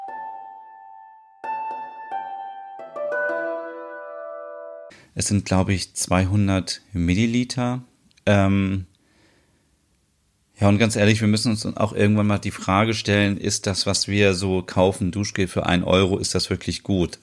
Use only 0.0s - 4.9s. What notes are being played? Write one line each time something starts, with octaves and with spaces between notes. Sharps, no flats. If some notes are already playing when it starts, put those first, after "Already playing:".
Already playing: G5
A5
A5
A5
G5
E5
D5
B4
E4